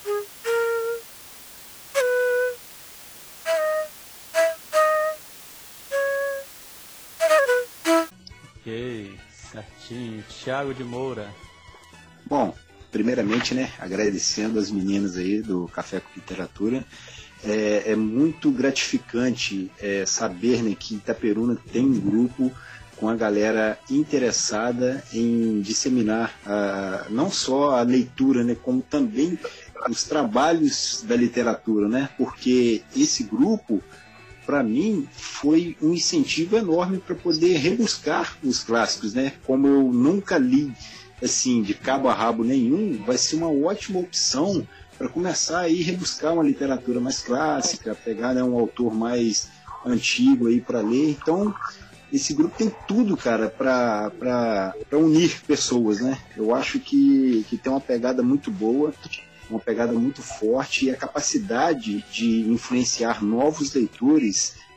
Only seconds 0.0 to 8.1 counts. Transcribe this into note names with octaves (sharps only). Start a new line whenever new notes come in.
G#4
A#4
C#5
B4
E5
D#5
E5
D#5
C#5
E5
D#5
C#5
B4
E4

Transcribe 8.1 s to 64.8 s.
Ok, certinho. Thiago de Moura. Bom, primeiramente, né, agradecendo as meninas aí do Café com Literatura. É, é muito gratificante é, saber né, que Itaperuna tem um grupo com a galera interessada em disseminar ah, não só a leitura, né, como também os trabalhos da literatura, né? Porque esse grupo, para mim, foi um incentivo enorme para poder rebuscar os clássicos, né? Como eu nunca li assim de cabo a rabo nenhum, vai ser uma ótima opção para começar aí rebuscar uma literatura mais clássica, pegar né, um autor mais antigo aí para ler. Então, esse grupo tem tudo, cara, para unir pessoas, né? Eu acho que, que tem uma pegada muito boa, uma pegada muito forte e a capacidade de influenciar novos leitores